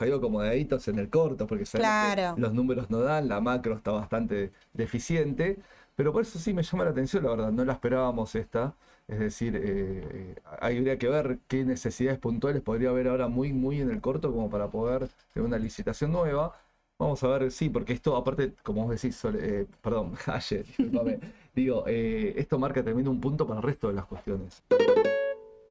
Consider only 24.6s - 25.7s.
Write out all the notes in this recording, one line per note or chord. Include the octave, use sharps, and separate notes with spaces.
B4
A#4
B4
A4
C#5